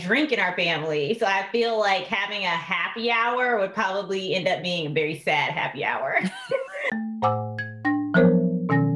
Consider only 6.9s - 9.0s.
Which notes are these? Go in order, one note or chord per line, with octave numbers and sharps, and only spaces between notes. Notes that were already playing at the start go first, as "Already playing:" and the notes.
A3
A2 C5 F#5 G#5 D6 E6
G#6
D4 G5 A#6
F3 F#3 B3 A#4 C5 C#5
B2 D#3 C#4 G#5 A#6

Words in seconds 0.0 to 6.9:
drink in our family. So I feel like having a happy hour would probably end up being a very sad happy hour.